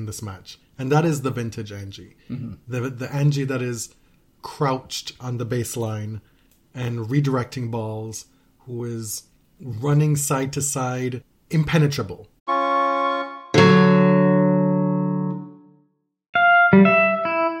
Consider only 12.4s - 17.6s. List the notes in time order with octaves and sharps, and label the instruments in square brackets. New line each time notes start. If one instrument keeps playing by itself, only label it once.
[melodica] C#4 F4 C#6
[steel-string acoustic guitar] D3 F#3
[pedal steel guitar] F5
G3
E5
E4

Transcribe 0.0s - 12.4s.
this match. And that is the vintage Angie. Mm-hmm. The, the Angie that is crouched on the baseline and redirecting balls, who is running side to side, impenetrable.